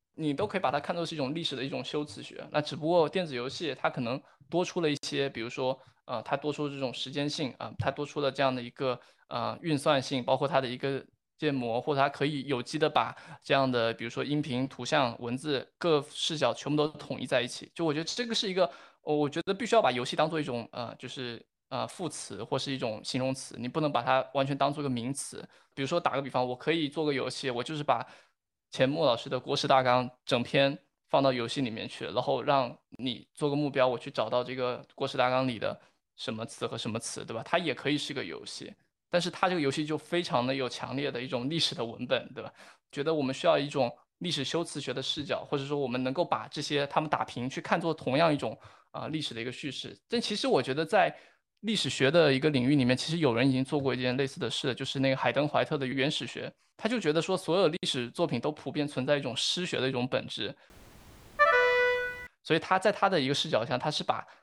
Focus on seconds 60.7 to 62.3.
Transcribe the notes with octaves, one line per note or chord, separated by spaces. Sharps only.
D5
E5
B4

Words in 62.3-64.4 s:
所以他在他的一个视角下，他是把